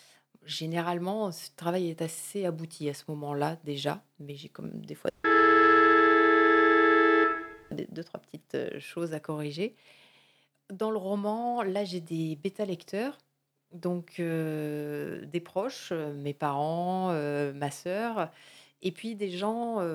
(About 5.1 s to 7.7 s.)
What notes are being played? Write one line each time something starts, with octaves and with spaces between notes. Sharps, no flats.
E4 G#4 A4